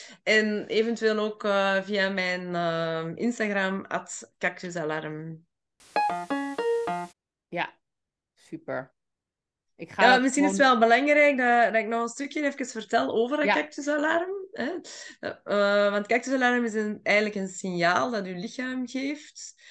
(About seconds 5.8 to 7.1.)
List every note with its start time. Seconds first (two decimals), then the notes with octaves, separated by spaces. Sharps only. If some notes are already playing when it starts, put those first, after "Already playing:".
5.96 G#5
6.09 F3
6.30 C#4
6.58 A#4
6.87 F3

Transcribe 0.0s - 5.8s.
En eventueel ook uh, via mijn uh, Instagram, at cactusalarm.